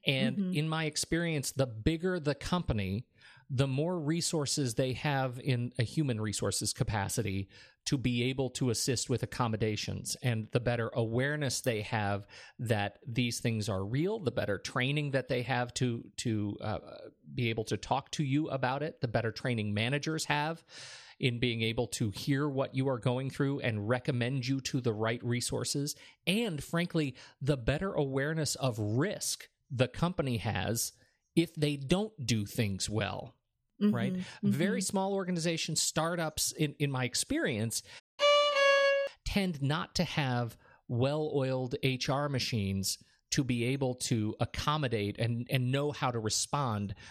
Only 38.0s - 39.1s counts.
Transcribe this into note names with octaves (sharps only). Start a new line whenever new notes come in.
D5
C#5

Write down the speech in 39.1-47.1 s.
tend not to have well oiled HR machines to be able to accommodate and, and know how to respond